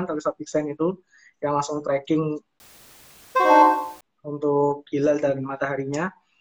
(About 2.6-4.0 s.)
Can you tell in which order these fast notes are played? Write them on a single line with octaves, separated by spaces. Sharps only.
C5 F#4 D#4 D4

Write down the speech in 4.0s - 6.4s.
untuk hilal dan mataharinya